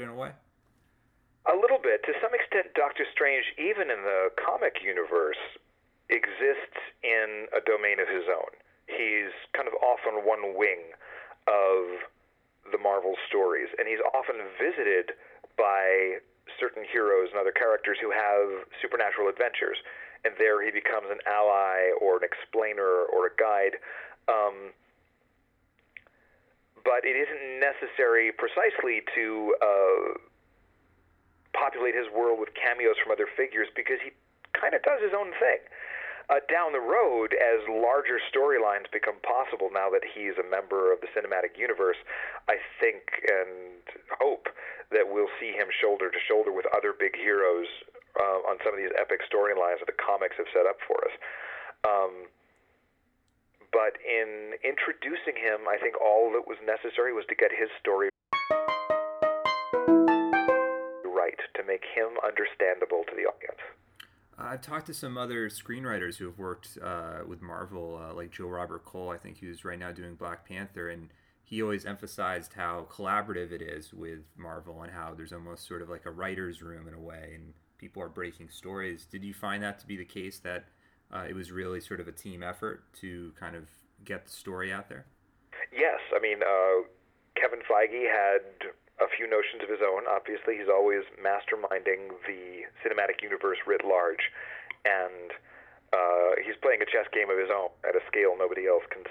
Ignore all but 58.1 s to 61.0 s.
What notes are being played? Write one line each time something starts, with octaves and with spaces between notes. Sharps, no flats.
C#6
D#5
C6
D#5
D#5
C6
B4
E4
A5
G5
C5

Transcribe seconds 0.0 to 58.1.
in a way? A little bit. To some extent, Doctor Strange, even in the comic universe, exists in a domain of his own he's kind of off on one wing of the Marvel stories, and he's often visited by certain heroes and other characters who have supernatural adventures, and there he becomes an ally or an explainer or a guide. Um, but it isn't necessary precisely to uh, populate his world with cameos from other figures because he kind of does his own thing uh, down the road, as larger storylines become possible now that he's a member of the cinematic universe, I think and hope that we'll see him shoulder to shoulder with other big heroes uh, on some of these epic storylines that the comics have set up for us. Um, but in introducing him, I think all that was necessary was to get his story